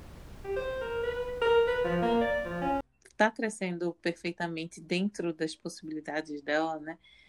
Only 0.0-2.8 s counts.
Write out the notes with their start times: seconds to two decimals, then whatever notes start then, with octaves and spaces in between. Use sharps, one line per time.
0.44 G4
0.56 C5
0.81 A#4
1.03 B4
1.41 A#4
1.67 B4
1.84 F3
2.02 A#3
2.21 D5
2.45 F3
2.61 C#4